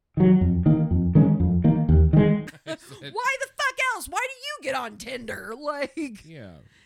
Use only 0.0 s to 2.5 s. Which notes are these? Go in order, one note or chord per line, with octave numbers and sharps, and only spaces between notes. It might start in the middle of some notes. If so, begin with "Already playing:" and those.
D#3 F#3
F2
D#3 A#3
F2
D#3 G#3 C#4
F2
D#3 A#3
D#2
D#3 G#3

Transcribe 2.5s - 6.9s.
why the fuck else? Why do you get on Tinder? Like, Yeah.